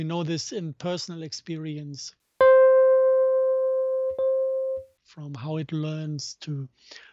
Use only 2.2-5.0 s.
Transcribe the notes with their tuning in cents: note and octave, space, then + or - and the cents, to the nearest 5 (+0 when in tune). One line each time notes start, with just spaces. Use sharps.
C5 +0
C5 +15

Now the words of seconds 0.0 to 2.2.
know this in personal experience